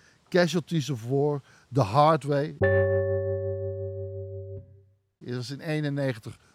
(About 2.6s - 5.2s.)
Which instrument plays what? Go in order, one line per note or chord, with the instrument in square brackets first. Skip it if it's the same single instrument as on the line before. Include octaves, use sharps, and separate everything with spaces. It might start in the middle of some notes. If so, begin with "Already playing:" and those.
[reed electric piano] G2 G4 C#5 A6